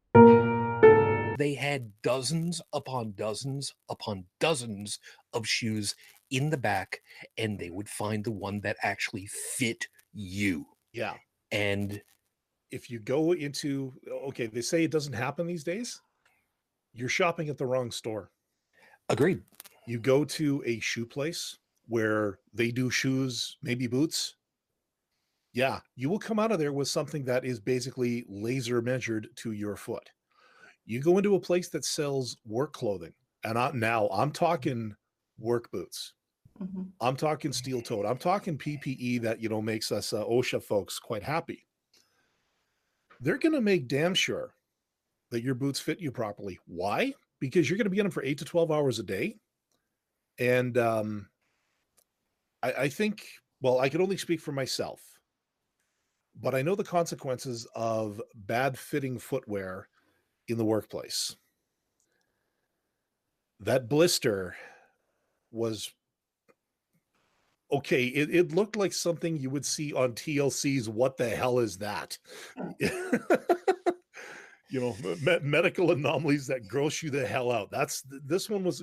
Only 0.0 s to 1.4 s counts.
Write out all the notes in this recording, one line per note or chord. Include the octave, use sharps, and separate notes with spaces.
A#2 A#4
A4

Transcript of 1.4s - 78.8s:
they had dozens upon dozens upon dozens of shoes in the back and they would find the one that actually fit you. Yeah. And If you go into, okay, they say it doesn't happen these days. You're shopping at the wrong store. agreed. You go to a shoe place where they do shoes, maybe boots. Yeah, you will come out of there with something that is basically laser measured to your foot. You go into a place that sells work clothing, and I, now I'm talking work boots. Mhm. I'm talking steel toed. I'm talking PPE that you know makes us uh, OSHA folks quite happy. They're going to make damn sure that your boots fit you properly. Why? Because you're going to be in them for eight to twelve hours a day, and um, I, I think. Well, I can only speak for myself, but I know the consequences of bad fitting footwear in the workplace. That blister was okay, it, it looked like something you would see on TLC's What the Hell is That? you know, me- medical anomalies that gross you the hell out. That's this one was